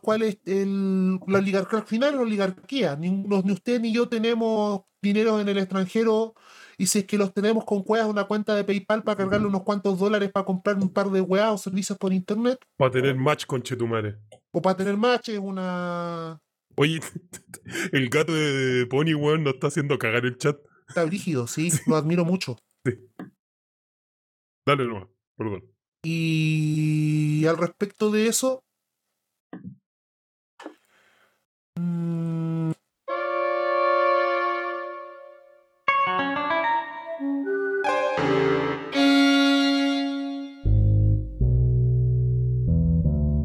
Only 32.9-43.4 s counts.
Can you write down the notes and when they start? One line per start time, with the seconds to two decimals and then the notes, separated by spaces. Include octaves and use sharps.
33.09 F4 C#5 D5
35.88 C#5
36.07 F#3
36.19 C#4
36.36 D4
36.50 E4
36.64 A#5
37.03 E5
37.18 C#4
37.44 G4 F#6
37.84 D4 C5 D5 G5 G#5
38.17 E2 C#3 D4 G4 A4
38.93 C#4 F5
40.65 G#1
41.41 B1
42.67 E2
43.04 D2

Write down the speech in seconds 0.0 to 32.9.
cuales el- la oligarquía, al final la oligarquía, ni, ni usted ni yo tenemos dinero en el extranjero y si es que los tenemos con cuevas una cuenta de PayPal para cargarle unos cuantos dólares para comprar un par de weas o servicios por internet Para tener match con Chetumare. o para tener matches, una... Oye, el gato de Pony, weón, nos está haciendo cagar el chat. Está brígido, sí, lo admiro mucho. Dale nomás, perdón. Y al respecto de eso, mm,